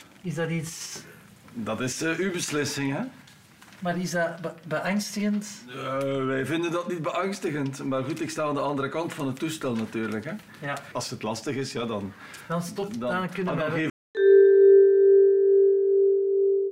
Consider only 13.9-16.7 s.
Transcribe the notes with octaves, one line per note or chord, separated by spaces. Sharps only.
G4 A4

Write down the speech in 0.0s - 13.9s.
Is dat iets... Dat is eh, uw beslissing, hè. Maar is dat be- beangstigend? Eh, wij vinden dat niet beangstigend. Maar goed, ik sta aan de andere kant van het toestel natuurlijk. Hè. Ja. Als het lastig is, ja, dan, Dan stop, dan, dan, kunnen dan we... geven